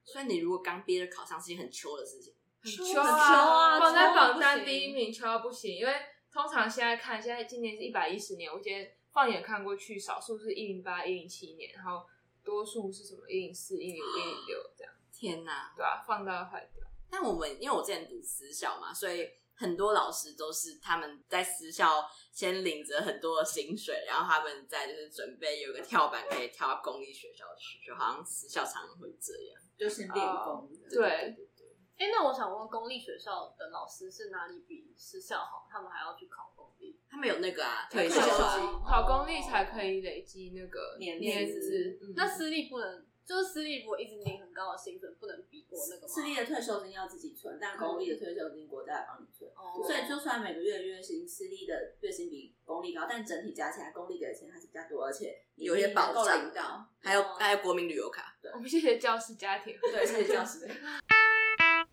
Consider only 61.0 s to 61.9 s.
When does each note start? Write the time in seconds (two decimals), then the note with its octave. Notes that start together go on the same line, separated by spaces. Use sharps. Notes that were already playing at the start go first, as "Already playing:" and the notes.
61.11 A4
61.60 E4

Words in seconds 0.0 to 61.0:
所以你如果刚毕业考上，是一件很糗的事情，很糗啊！放在榜单第一名，糗到不行。因为通常现在看，现在今年是一百一十年，我今天放眼看过去，少数是一零八、一零七年，然后多数是什么一零四、一零五、一零六这样。天哪，对啊，放到坏掉。但我们因为我之前读私校嘛，所以。很多老师都是他们在私校先领着很多的薪水，然后他们在就是准备有个跳板可以跳到公立学校去，就好像私校常常会这样，就是练功。对。哎、欸，那我想问，公立学校的老师是哪里比私校好？他们还要去考公立？他们有那个啊，退休金，考公立才可以累积那个年年资。那私立不能？就是私立，如果一直领很高的薪水，不能比过那个吗？私立的退休金要自己存，但公立的退休金国家来帮你存。哦，所以就算每个月的月薪，私立的月薪比公立高，但整体加起来，公立给的钱还是比较多，而且有一些保障。到还有还有国民旅游卡。对，我们谢谢教师家庭。对，谢谢教师。